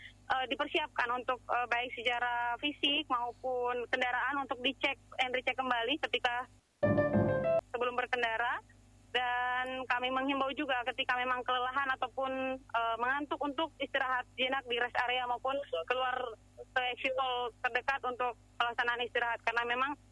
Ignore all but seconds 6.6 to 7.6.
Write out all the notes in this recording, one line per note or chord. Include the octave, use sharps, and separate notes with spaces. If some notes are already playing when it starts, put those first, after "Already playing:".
A1 G2 D3 F3 D5
D5
A1 G2 D3 F3 C5
C5
E5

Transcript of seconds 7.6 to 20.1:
sebelum berkendara. Dan kami menghimbau juga ketika memang kelelahan ataupun eh, mengantuk untuk istirahat jenak di rest area maupun keluar ke exit tol terdekat untuk pelaksanaan istirahat karena memang